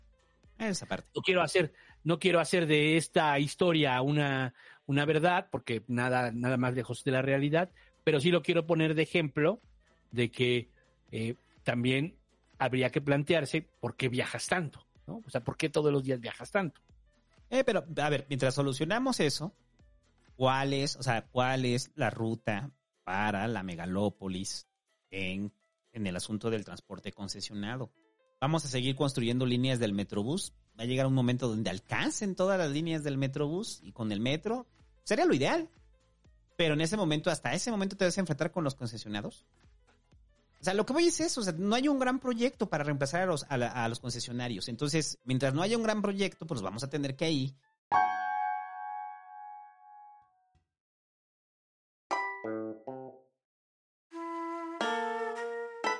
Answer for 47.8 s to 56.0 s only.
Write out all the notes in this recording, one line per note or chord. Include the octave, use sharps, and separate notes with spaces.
F#5 G#5 A#5 C#6 G6
G4 B5
A2
C3
E4
A#3 A4
A#4
A4 B4 B5